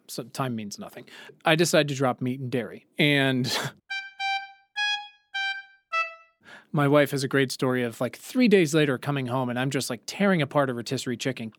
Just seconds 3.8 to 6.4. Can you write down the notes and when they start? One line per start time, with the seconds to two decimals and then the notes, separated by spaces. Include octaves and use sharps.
3.90 G5
4.19 G5
4.77 G#5
5.34 G5
5.92 E5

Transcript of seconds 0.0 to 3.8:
So time means nothing. I decided to drop meat and dairy, and